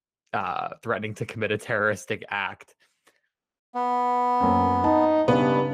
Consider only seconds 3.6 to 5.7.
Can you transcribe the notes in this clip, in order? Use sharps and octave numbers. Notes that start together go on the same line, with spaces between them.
B3
F#2 A#3 C4
D#4 A5
G2 C#3 B3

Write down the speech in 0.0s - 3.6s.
uh, threatening to commit a terroristic act.